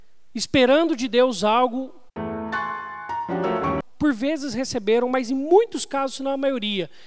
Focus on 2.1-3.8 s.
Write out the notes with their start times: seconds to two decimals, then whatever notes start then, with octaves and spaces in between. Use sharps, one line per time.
2.16 E2 A3
2.52 G#5 C6 C#6 F#6 A6
3.09 A#5
3.29 F3 C#4 D4 F#4 G4
3.44 F3 A3 F#4 A#4 C#5 E6
3.61 A1 D#2 G3 C#4 C#6 D7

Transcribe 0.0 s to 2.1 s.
esperando de Deus algo,